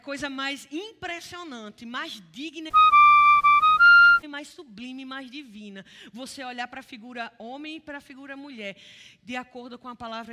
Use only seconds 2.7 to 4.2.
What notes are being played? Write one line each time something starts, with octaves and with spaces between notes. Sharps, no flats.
D#6
D6
D6
D#6
F6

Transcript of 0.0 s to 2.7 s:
coisa mais impressionante, mais digna